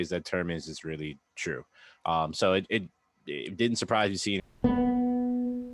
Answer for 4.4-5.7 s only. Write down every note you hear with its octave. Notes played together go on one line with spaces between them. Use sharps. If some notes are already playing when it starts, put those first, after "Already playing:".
B3